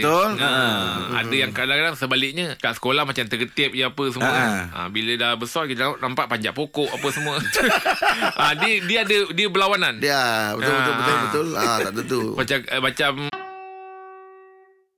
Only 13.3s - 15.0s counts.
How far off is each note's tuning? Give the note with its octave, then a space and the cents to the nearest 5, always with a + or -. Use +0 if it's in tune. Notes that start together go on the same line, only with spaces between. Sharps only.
F#4 +45